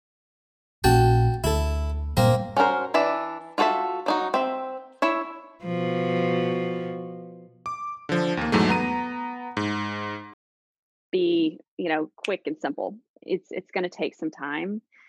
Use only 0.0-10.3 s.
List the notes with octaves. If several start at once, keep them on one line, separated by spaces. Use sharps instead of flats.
A#1 A#2 C#4 F#4 G5 A5
D2 E4 A4
G2 A#2 G3 A#3 C4 A#4
C#4 F#4 A4 A#4 C5
E3 D4 E5
F4 F#4 A4 C5 E5
F#3 D#4 F#4
C4 E5
E4 C#5 E5
B2 F3
D6
D3 F3
D#2 A#3
E2 G#2 F#3 A3
B3 A#5 D#7
G#2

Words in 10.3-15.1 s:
be, you know, quick and simple. It's it's going to take some time.